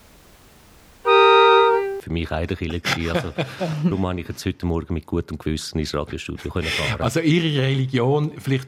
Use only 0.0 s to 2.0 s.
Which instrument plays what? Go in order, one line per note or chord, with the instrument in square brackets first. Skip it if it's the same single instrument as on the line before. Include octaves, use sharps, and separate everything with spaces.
[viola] G4 [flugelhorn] A#4 [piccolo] D#6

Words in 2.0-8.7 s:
für mich eigentlich Also, darum habe ich jetzt heute Morgen mit gutem Gewissen ins Radiostudio fahren. Also Ihre Religion, vielleicht